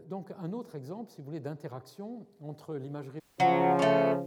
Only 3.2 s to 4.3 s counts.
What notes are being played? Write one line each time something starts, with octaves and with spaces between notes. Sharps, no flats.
C#3 F3 F#3
A3 C#4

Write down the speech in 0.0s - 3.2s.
donc un autre exemple, si vous voulez, d'interaction entre l'imagerie